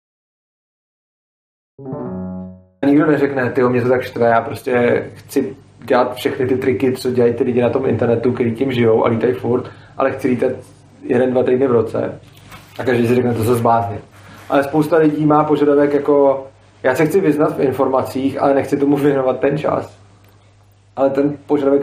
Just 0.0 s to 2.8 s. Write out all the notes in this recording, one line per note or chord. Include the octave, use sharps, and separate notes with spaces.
C#3
C3
D3
B2
F#2